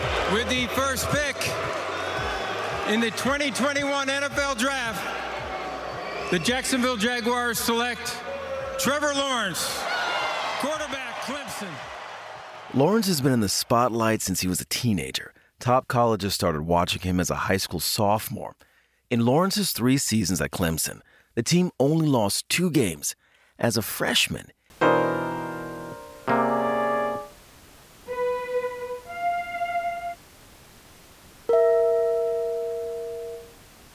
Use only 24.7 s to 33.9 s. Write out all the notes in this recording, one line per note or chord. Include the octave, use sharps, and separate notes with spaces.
B2 E3 D4 D#4 A#4 C5
C3 A#3 C#4 G#4 D5
B4
F5
A#4 E5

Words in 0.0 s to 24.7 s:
With the first pick in the 2021 NFL Draft, the Jacksonville Jaguars select Trevor Lawrence, quarterback, Clemson. Lawrence has been in the spotlight since he was a teenager. Top colleges started watching him as a high school sophomore. In Lawrence's three seasons at Clemson, the team only lost two games. As a freshman,